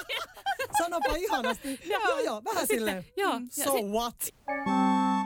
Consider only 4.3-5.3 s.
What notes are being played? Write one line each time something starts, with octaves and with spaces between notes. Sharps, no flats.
C#4 D5 G#5 C#7
G3 C4 A5 C#6